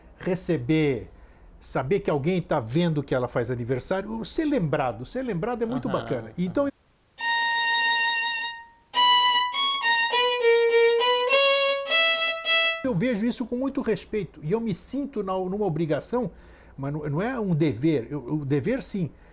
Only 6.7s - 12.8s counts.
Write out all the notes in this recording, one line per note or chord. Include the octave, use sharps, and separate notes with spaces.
A#5
B5
C#6
A#5
B4
A#4
A#4
B4
C#5
E5
E5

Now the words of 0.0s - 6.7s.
receber saber que alguém está vendo que ela faz aniversário, ser lembrado, ser lembrado é muito uhum, bacana. Então uhum.